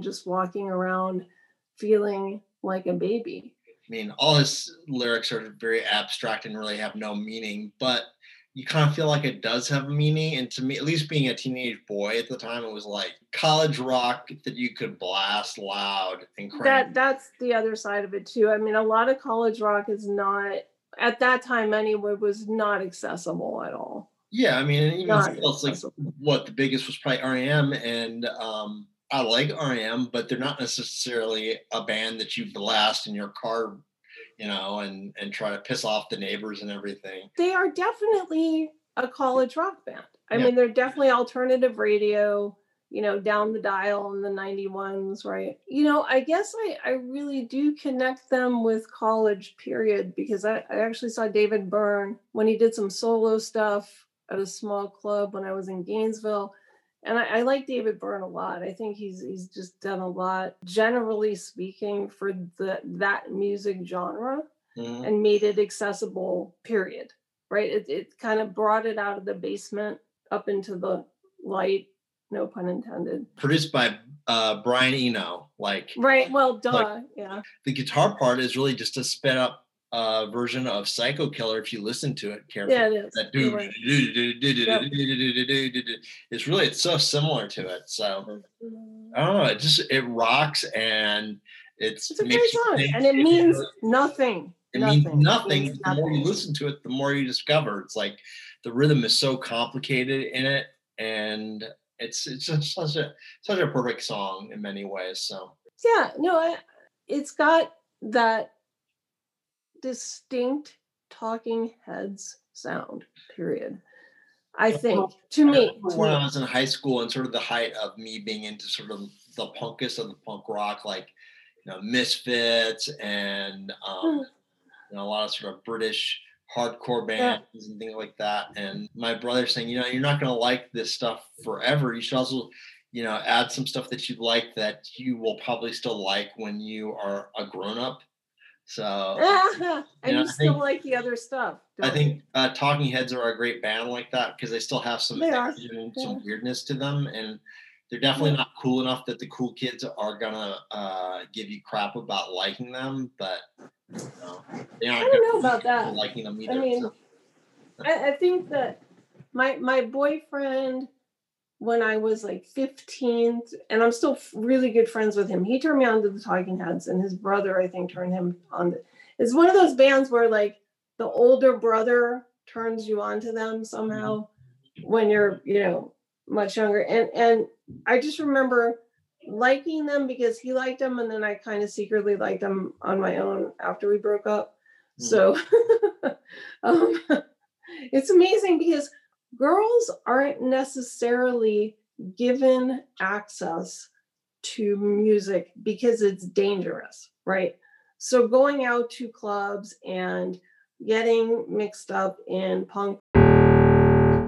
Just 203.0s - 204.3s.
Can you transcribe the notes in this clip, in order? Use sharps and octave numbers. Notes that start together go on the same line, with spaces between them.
D#1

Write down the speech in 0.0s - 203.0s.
just walking around feeling like a baby. I mean, all his lyrics are very abstract and really have no meaning, but you kind of feel like it does have a meaning. And to me, at least being a teenage boy at the time, it was like college rock that you could blast loud and crank. That that's the other side of it too. I mean, a lot of college rock is not at that time anyway was not accessible at all. yeah, I mean, even still, it's like what the biggest was probably REM, and um, I like REM, but they're not necessarily a band that you blast in your car, you know, and and try to piss off the neighbors and everything. They are definitely a college rock band. I Yeah. mean, they're definitely alternative radio, you know, down the dial in the 91s, right? You know, I guess I, I really do connect them with college period because I, I actually saw David Byrne when he did some solo stuff at a small club when I was in Gainesville. And I, I like David Byrne a lot. I think he's he's just done a lot, generally speaking, for the that music genre Mhm. and made it accessible period right it, it kind of brought it out of the basement up into the light no pun intended Produced by uh, Brian Eno. Like right well duh Like- yeah the guitar part is really just a sped up uh, version of Psycho Killer if you listen to it carefully. yeah it is That You're do right. it's really it's so similar to it. So I don't know. It just it rocks and it's it's a great song and it means nothing it means Nothing. It means The more you listen to it, the more you discover. It's like the rhythm is so complicated in it, and it's it's just such a such a perfect song in many ways. So yeah no I, it's got that distinct talking heads sound period i think to me to when I was in high school and sort of the height of me being into sort of the punkest of the punk rock, like you know Misfits and um, you know a lot of sort of British hardcore Yeah. bands and things like that. And my brother saying, you know, you're not going to like this stuff forever. You should also you know add some stuff that you like that you will probably still like when you are a grown up. So and Yeah, you I still think- like the other stuff I think uh, Talking Heads are a great band like that because they still have some They are, edge and some weirdness to them, and they're definitely not cool enough that the cool kids are gonna uh, give you crap about liking them, but you know, they I aren't don't know about that. liking them I mean, so. I, I think that my my boyfriend, when I was like 15, and I'm still really good friends with him, he turned me on to the Talking Heads, and his brother, I think, turned him on. To, it's one of those bands where like the older brother turns you on to them somehow when you're, you know, much younger. And and I just remember liking them because he liked them, and then I kind of secretly liked them on my own after we broke up. So um, it's amazing because girls aren't necessarily given access to music because it's dangerous, right? So going out to clubs and getting mixed up in punk